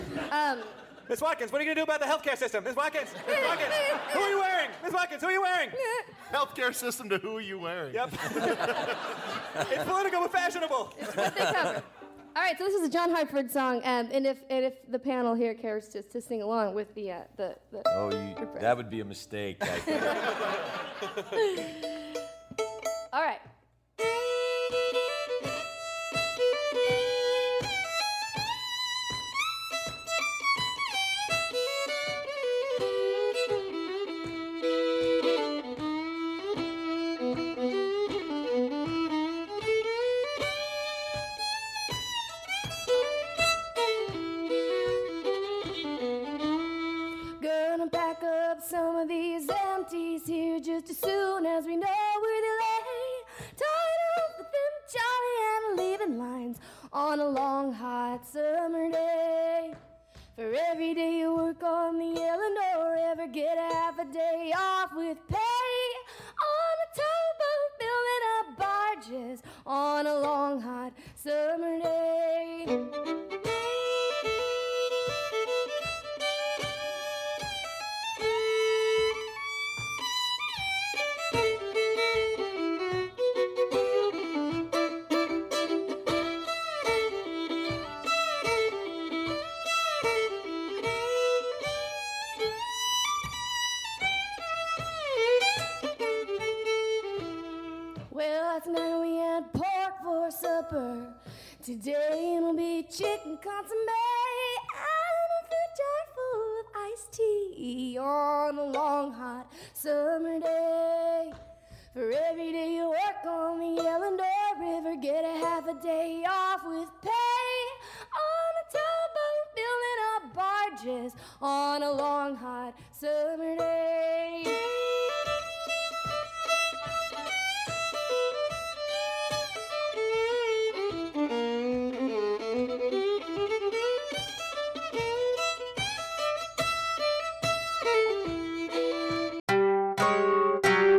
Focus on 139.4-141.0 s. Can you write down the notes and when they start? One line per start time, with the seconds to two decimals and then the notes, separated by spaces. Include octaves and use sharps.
139.49 G3
139.98 G3 G#3 C#5
140.64 F#3 G3 G4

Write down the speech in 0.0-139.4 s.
Um, Miss Watkins, what are you gonna do about the healthcare system? Miss Watkins, Miss Watkins, who are you wearing? Miss Watkins, who are you wearing? Healthcare system to who are you wearing? Yep. it's political but fashionable. It's what they cover. All right, so this is a John Hartford song, um, and if and if the panel here cares to, to sing along with the uh, the, the Oh, you, that would be a mistake. I think. All right. Gonna pack up some of these empties here just as soon as we know on a long hot summer day. For every day you work on the Illinois River, get a half a day off with pay. On a towboat, building up barges on a long hot summer day. Last night we had pork for supper. Today it'll be chicken consomme and a fruit jar full of iced tea on a long hot summer day. For every day you work on the Illinois River, get a half a day off with pay. On a towboat, building up barges on a long hot summer day.